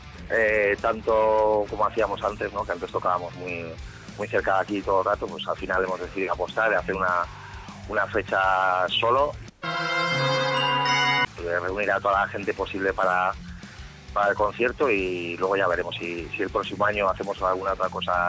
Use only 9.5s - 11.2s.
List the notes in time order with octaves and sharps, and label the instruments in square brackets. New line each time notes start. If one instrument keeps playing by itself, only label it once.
[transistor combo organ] E3 F5 [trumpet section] C5
[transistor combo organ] C#3 B3
[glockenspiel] B5 F7
[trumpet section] F#5 [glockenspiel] A#6 C7